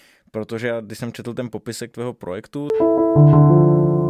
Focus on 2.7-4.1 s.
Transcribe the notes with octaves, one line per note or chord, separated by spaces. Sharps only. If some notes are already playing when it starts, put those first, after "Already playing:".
Already playing: A4
E4
E4
D3
D3
F3